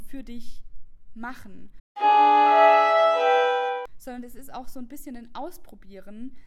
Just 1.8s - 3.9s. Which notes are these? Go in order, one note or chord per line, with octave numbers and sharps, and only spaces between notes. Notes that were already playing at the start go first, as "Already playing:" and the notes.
D4 G#4
E5
B4 G5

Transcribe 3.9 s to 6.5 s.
sondern es ist auch so ein bisschen ein Ausprobieren,